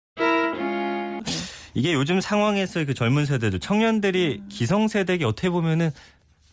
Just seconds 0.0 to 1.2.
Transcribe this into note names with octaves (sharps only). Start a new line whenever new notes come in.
E4 A#4
G#3 C#4 F4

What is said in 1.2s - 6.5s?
네. 이게 요즘 상황에서 그 젊은 세대들 청년들이 음. 기성 세대에게 어떻게 보면은